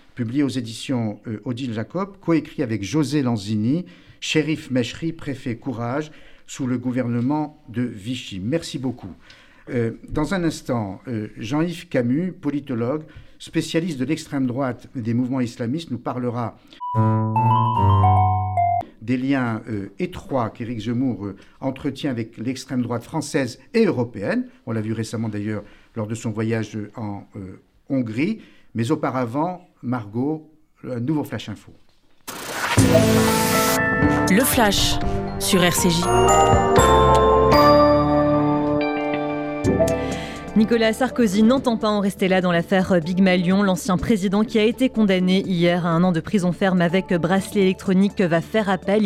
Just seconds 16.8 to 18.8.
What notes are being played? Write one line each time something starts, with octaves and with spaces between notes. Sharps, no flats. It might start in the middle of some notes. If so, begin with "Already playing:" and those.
Already playing: B5
A2
A#2 A5
A5 B5
C6
B5
G2 A#5
C6
F#5
F#5
F5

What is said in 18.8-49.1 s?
des liens étroits qu'Éric Zemmour entretient avec l'extrême droite française et européenne. On l'a vu récemment d'ailleurs lors de son voyage en Hongrie. Mais auparavant, Margot, un nouveau Flash Info. Le Flash sur RCJ. Nicolas Sarkozy n'entend pas en rester là dans l'affaire Big Malion. L'ancien président qui a été condamné hier à un an de prison ferme avec bracelet électronique va faire appel.